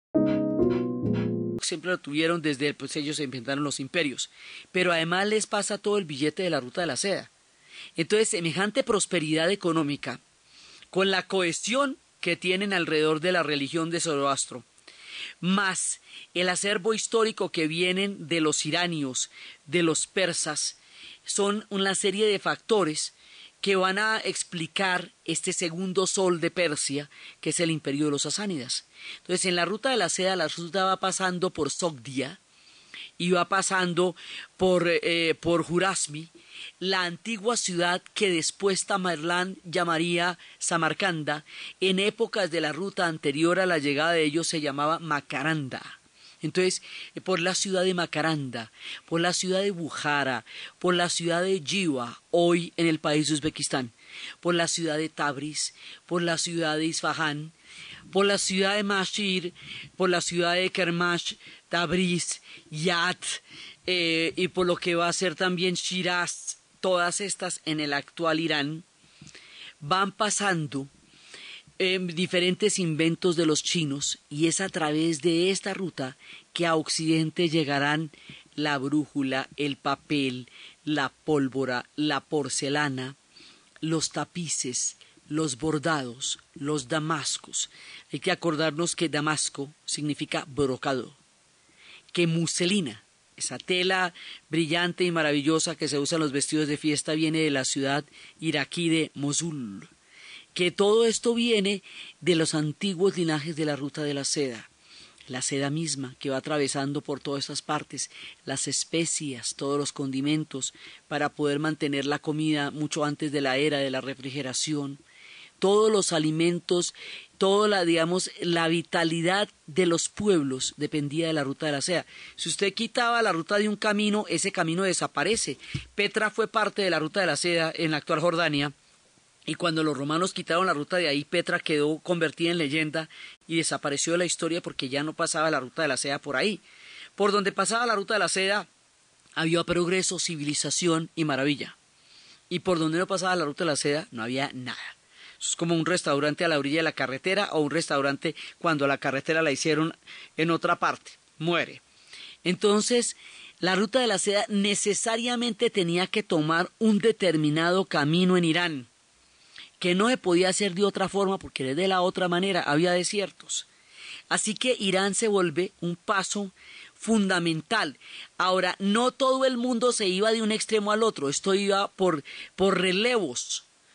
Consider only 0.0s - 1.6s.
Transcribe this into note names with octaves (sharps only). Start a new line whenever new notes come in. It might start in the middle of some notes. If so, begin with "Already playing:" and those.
C#3 G#3 B3 D#4
B2 F#3 B3 F4
A#2 F3 G#3 B3